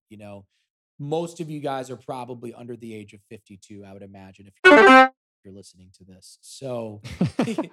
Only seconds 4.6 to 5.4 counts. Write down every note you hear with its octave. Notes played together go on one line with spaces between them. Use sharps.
F#4
D4
A3
G4
C4